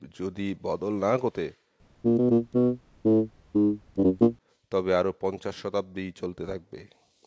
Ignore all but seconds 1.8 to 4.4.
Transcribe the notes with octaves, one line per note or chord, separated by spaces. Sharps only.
A#2
B2
A#2
B2
A2
G#2
G2
F#2
A#2